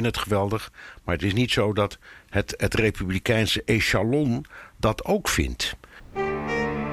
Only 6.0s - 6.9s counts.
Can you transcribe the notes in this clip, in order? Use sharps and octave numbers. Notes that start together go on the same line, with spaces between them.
D2 D3 A3 G4
A#4